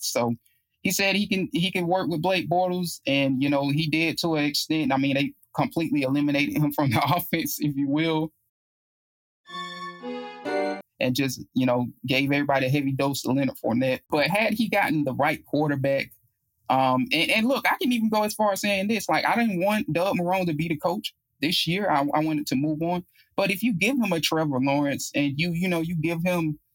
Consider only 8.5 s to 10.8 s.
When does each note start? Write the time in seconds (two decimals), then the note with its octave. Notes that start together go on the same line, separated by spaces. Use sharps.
9.49 F3 C#6 A6
10.00 B3 G#4
10.45 G3 D4 F#4 A#4 C7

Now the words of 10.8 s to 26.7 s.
and just you know gave everybody a heavy dose of Leonard Fournette. But had he gotten the right quarterback, um, and, and, look, I can even go as far as saying this: like, I didn't want Doug Marrone to be the coach this year. I, I, wanted to move on. But if you give him a Trevor Lawrence and you, you know, you give him